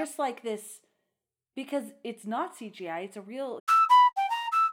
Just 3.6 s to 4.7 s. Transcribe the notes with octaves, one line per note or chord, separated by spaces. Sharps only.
E6
B5
G5
A#5
E6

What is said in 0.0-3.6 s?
just like this because it's not CGI. It's a real.